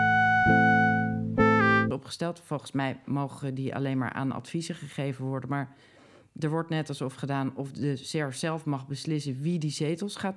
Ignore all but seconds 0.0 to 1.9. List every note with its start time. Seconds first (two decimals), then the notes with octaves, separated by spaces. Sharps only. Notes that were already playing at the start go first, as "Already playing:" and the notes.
Already playing: A2 E3 A3 F#5
0.46 A2 E3 A3 C4
1.38 A2 E3 A3 C4 A4
1.61 G4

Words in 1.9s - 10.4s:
opgesteld. Volgens mij mogen die alleen maar aan adviezen gegeven worden. Maar er wordt net alsof gedaan of de SER zelf mag beslissen wie die zetels gaat